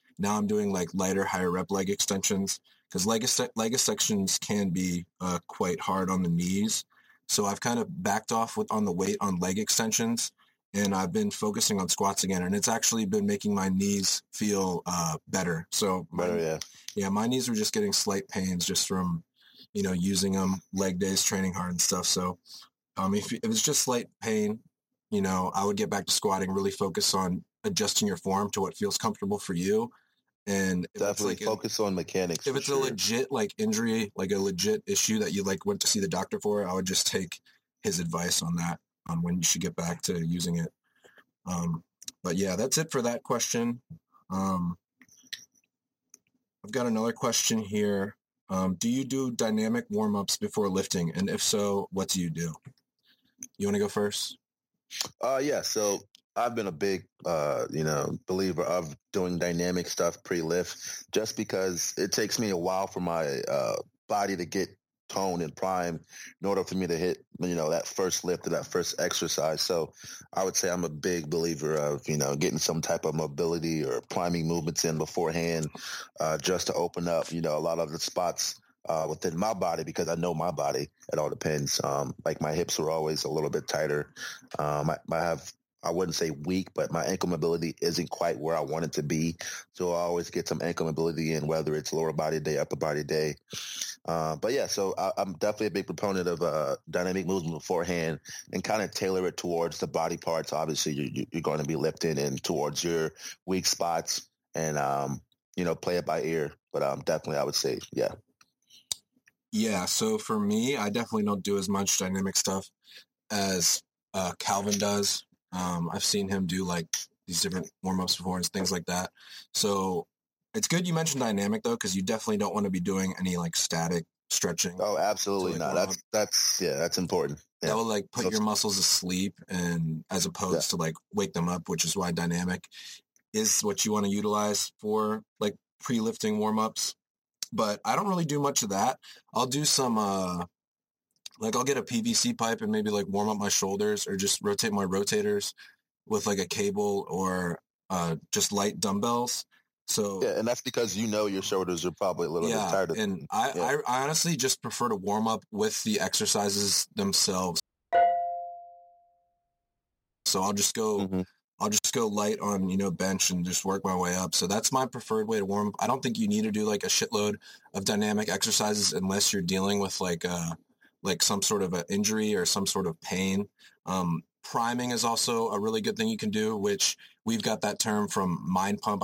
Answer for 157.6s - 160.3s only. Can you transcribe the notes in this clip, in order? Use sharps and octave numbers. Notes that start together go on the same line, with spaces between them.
C5 F5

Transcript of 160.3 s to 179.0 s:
So I'll just go, Mhm. I'll just go light on you know bench and just work my way up. So that's my preferred way to warm up. I don't think you need to do like a shitload of dynamic exercises unless you're dealing with like uh like some sort of an injury or some sort of pain. Um, priming is also a really good thing you can do, which we've got that term from Mind Pump.